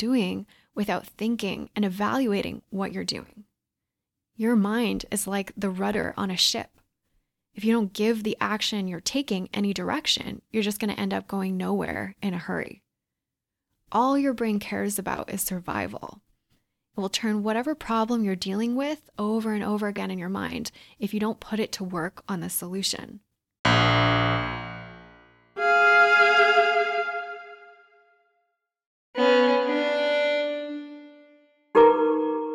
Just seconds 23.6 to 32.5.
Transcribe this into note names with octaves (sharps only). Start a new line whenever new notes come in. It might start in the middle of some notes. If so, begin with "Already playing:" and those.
A#1
G#4 F5
B3 C#4
D4
D#4 G4 A#4 B4 A#5 D6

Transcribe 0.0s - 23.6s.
doing without thinking and evaluating what you're doing. Your mind is like the rudder on a ship. If you don't give the action you're taking any direction, you're just going to end up going nowhere in a hurry. All your brain cares about is survival. It will turn whatever problem you're dealing with over and over again in your mind if you don't put it to work on the solution